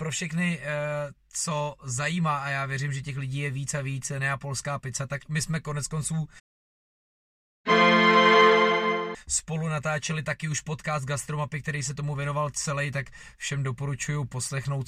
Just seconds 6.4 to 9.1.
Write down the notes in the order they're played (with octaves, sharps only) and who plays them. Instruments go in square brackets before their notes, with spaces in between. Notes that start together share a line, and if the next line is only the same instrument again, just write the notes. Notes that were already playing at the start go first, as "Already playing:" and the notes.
[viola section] F3 A3 C6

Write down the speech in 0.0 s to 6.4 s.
pro všechny, eh, co zajímá, a já věřím, že těch lidí je víc a víc, neapolská pizza, tak my jsme konec konců